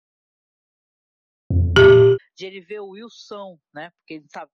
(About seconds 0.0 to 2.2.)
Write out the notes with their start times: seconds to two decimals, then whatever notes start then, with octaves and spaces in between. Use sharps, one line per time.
1.50 F2
1.76 A#2 G4